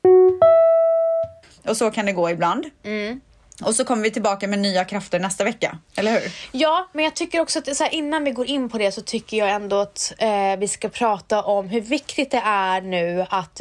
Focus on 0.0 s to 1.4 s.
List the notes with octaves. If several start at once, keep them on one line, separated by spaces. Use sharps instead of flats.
F#4
E5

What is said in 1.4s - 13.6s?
Och så kan det gå ibland. Mm. Och så kommer vi tillbaka med nya krafter nästa vecka, eller hur? Ja, men jag tycker också att så här, innan vi går in på det så tycker jag ändå att eh, vi ska prata om hur viktigt det är nu att